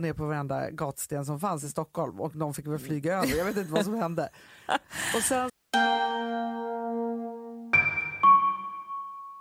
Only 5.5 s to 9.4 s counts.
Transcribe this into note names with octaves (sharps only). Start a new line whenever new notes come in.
A#3 G5
D7
C#6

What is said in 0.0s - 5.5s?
ner på varenda gatsten som fanns i Stockholm och de fick väl flyga över, jag vet inte vad som hände. Och sen